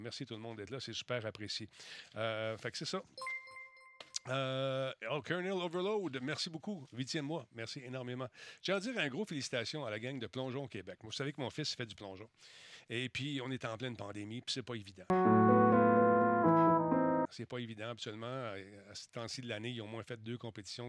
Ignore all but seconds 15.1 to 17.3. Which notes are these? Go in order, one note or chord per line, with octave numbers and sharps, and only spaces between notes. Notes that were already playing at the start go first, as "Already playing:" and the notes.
Already playing: F#3 F#4
A2
B3
B3 F4
B3
B3
E3 E4
E3
D#4
C4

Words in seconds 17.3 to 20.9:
C'est pas évident, absolument. À ce temps-ci de l'année, ils ont moins fait deux compétitions.